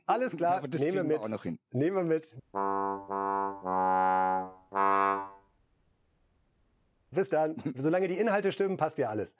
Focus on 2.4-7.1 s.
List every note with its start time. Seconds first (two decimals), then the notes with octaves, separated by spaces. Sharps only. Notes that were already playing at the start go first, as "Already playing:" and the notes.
2.55 G2
3.10 G2
3.64 F#2
4.74 G2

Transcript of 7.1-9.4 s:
Bis dann. Solange die Inhalte stimmen, passt ja alles.